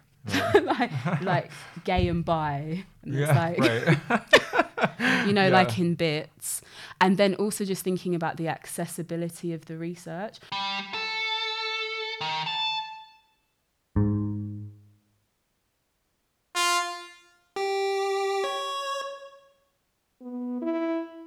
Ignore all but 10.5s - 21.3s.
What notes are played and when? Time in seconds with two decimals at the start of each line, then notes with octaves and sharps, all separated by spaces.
10.52 G3
10.94 A4
12.21 D#3
12.47 A5
13.96 G#2
16.55 F4
17.56 G4
18.44 C#5
20.21 B3
20.62 E4